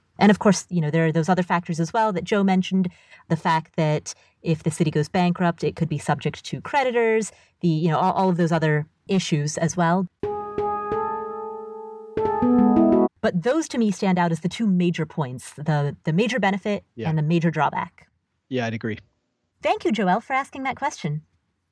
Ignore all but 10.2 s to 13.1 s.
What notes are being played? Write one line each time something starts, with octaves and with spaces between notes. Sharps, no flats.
G#4
G#4
A4
A4
G#4
B3
G#3
E4
F#4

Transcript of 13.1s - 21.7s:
But those to me stand out as the two major points, the, the major benefit yeah. and the major drawback. Yeah, I'd agree. Thank you, Joelle, for asking that question.